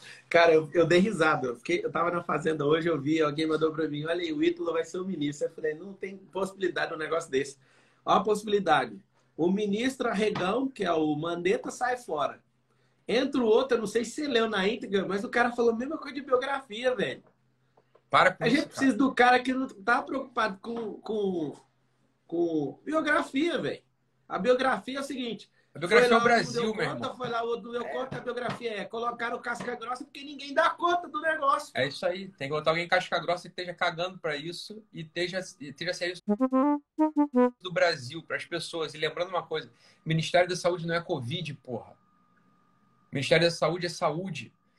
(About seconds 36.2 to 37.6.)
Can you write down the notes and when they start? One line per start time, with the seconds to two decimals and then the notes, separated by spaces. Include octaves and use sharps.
36.28 G#3
36.40 C4
36.52 C4
36.63 D4
36.99 D#4
37.16 D4
37.34 B3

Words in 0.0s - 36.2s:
Cara, eu, eu dei risada. Eu, fiquei, eu tava na fazenda hoje, eu vi, alguém mandou para mim, olha aí, o Ítalo vai ser o ministro. Eu falei, não tem possibilidade de um negócio desse. Olha a possibilidade. O ministro Arregão, que é o Mandetta, sai fora. Entra o outro, eu não sei se você leu na íntegra, mas o cara falou a mesma coisa de biografia, velho. Para com A gente precisa do cara que não tá preocupado com, com, com biografia, velho. A biografia é o seguinte. A biografia é o Brasil, meu irmão. Foi lá, o outro deu é. conta, a biografia é colocaram casca grossa porque ninguém dá conta do negócio. É isso aí. Tem que botar alguém casca grossa que esteja cagando para isso e esteja, esteja serviço